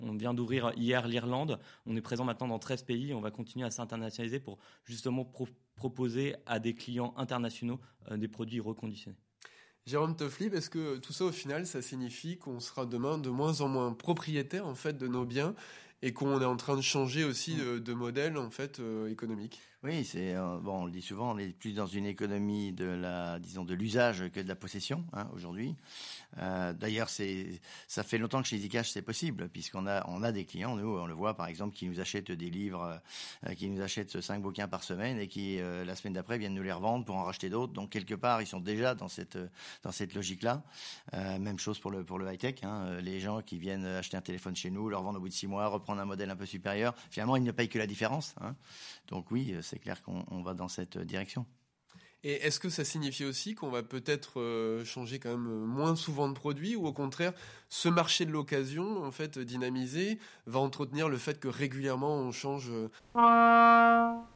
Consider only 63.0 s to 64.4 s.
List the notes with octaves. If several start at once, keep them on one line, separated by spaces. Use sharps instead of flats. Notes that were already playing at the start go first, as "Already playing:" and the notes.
A#3